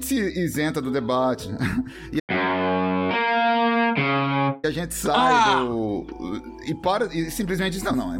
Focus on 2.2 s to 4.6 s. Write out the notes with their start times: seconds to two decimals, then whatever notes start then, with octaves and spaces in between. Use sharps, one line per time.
2.31 F#2
3.11 A#3 A#4
3.97 C#3